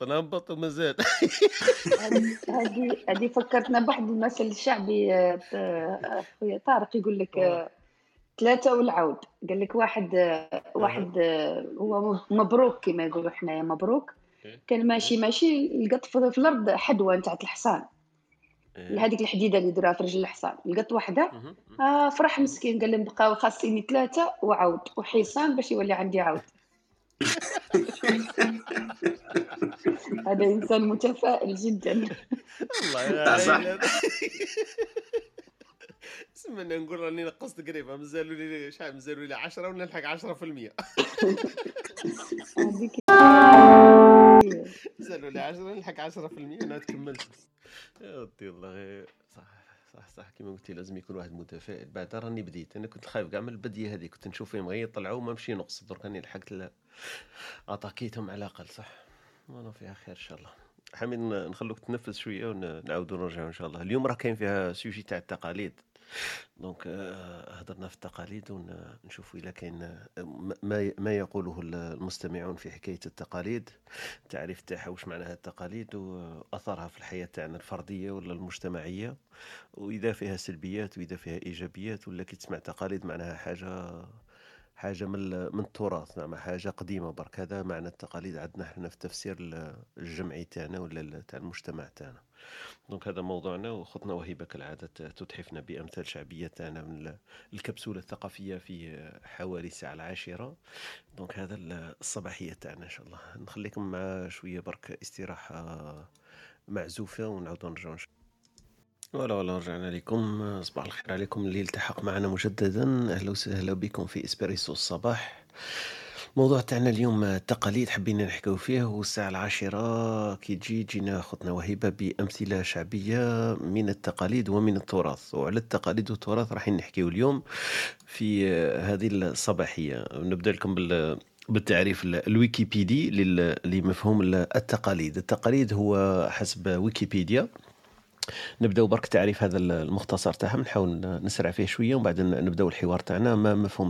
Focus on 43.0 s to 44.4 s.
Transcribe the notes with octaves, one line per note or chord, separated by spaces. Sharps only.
G4
C#4
D5
C4
A3